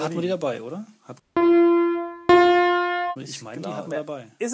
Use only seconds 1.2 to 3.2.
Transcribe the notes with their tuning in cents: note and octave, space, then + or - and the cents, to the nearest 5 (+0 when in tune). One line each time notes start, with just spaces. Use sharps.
F4 -40
F4 +15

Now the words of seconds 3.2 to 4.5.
man, ich, meine, die Genau. hatten wir dabei. Ist